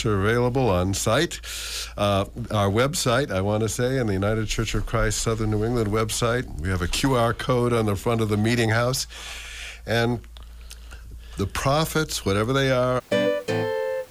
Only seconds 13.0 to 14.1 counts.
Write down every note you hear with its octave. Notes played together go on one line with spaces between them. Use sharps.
B2 G3 B3 D4 B4 D5
A2 E3 B3 A4 C5